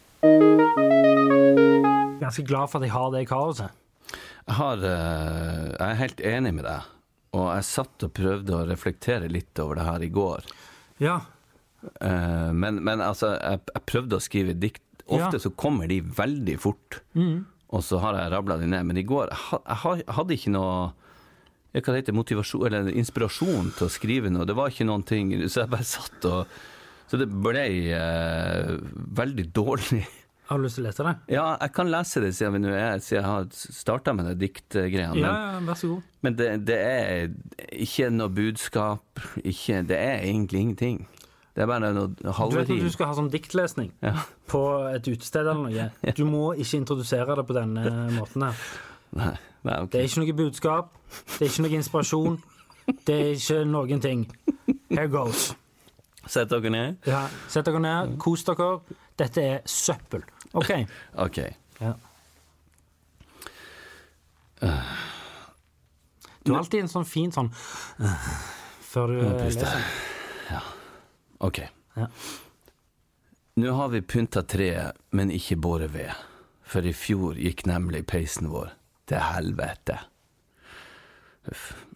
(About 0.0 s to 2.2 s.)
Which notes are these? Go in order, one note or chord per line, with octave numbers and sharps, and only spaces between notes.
D#3 D#5
G#4
A#4
C#3 D#5
E5
D#5
D#5
C#5
A#4
G#4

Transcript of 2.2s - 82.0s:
ganske glad for at jeg har det kaoset. Jeg, har, uh, jeg er helt enig med deg, og jeg satt og prøvde å reflektere litt over det her i går. Ja. Men, men altså, jeg, jeg prøvde å skrive dikt. Ofte Ja. så kommer de veldig fort, og så har jeg rabla de ned. Men i går jeg, hadde ikke noe jeg hva det heter, motivasjon, eller inspirasjon til å skrive noe. Det var ikke noen ting, så jeg bare satt og Så det ble eh, veldig dårlig. Har du lyst til å lese det? Ja, jeg kan lese det siden, vi nå er, siden jeg har starta med det diktgreiene. Ja, ja, vær så god. men det, det er ikke noe budskap, ikke, det er egentlig ingenting. Det er bare noe Du vet når du skal ha sånn diktlesning Ja. på et utested eller noe. Du må ikke introdusere det på denne måten her. Nei, nei, okay. Det er ikke noe budskap, det er ikke noe inspirasjon, det er ikke noen ting. Here goes. Sett dere ned. Ja, Sett dere ned, kos dere. Dette er søppel. OK. Ok. Ja. Du har alltid en sånn fin sånn før du leser. Ok. Ja. Nå har vi pynta treet, men ikke båret ved. For i fjor gikk nemlig peisen vår til helvete. Uff.